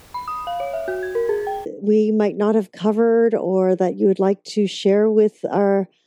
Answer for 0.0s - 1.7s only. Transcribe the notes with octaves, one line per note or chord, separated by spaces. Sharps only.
B5
D#6
F5
C#5
E5
F#4
G#6
A#4
G#4
G5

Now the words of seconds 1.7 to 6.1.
we might not have covered or that you would like to share with our